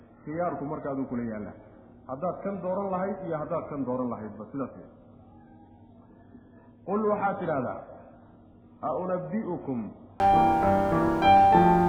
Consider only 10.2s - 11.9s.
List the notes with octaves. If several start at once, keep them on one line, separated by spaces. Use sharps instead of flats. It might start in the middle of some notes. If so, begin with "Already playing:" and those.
Already playing: G2 G5
E3 A#3
G2
E3 A#3
G2 G5
F3 A3 A5